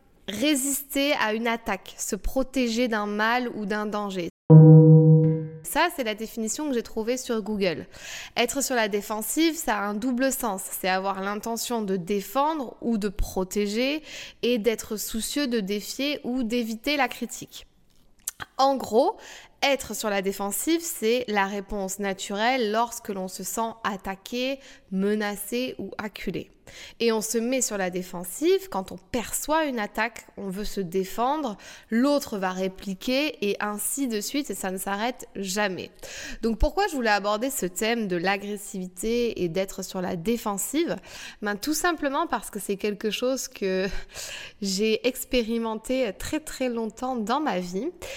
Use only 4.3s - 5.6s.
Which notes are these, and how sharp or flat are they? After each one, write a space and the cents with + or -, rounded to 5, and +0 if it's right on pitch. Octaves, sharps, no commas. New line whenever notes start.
D#3 +0 B4 -40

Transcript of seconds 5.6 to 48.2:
Ça, c'est la définition que j'ai trouvée sur Google. Être sur la défensive, ça a un double sens. C'est avoir l'intention de défendre ou de protéger et d'être soucieux de défier ou d'éviter la critique. En gros, être sur la défensive, c'est la réponse naturelle lorsque l'on se sent attaqué, menacé ou acculé. Et on se met sur la défensive quand on perçoit une attaque, on veut se défendre, l'autre va répliquer et ainsi de suite et ça ne s'arrête jamais. Donc pourquoi je voulais aborder ce thème de l'agressivité et d'être sur la défensive? Ben tout simplement parce que c'est quelque chose que j'ai expérimenté très très longtemps dans ma vie.